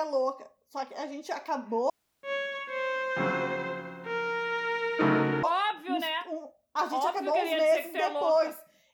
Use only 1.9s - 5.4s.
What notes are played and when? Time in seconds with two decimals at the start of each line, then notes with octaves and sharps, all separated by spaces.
2.25 C#5
2.70 C5
3.17 F2 C#3 F#3
4.07 A#4
4.99 C#2 C#3 F#3 A3 D#4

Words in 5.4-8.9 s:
Óbvio, uns- né? um- a gente Óbvio acabou uns dizer meses é depois.